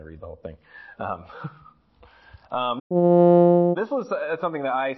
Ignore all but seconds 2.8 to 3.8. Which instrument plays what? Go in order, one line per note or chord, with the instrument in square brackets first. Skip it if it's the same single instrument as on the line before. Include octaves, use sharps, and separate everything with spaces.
[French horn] F3